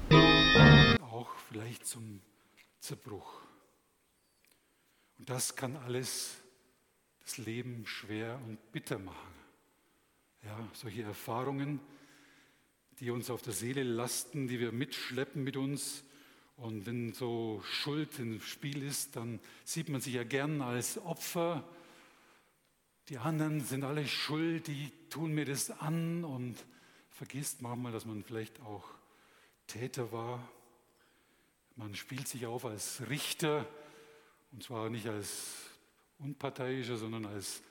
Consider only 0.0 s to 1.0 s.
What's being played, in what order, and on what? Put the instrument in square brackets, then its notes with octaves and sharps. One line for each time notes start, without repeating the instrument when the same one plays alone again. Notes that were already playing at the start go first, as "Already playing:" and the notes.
[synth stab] D#3 E4 G#4 [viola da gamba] C4 [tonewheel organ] D#6 A6 A#6
[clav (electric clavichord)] G#1 D2 [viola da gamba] G#2 C3 A#3 [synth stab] A#4